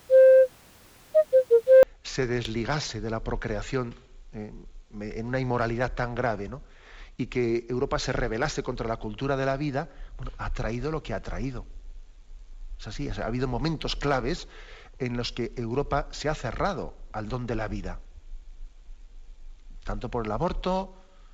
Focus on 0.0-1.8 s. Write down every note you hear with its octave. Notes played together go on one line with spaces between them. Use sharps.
C5
D#5
C5
A#4
C5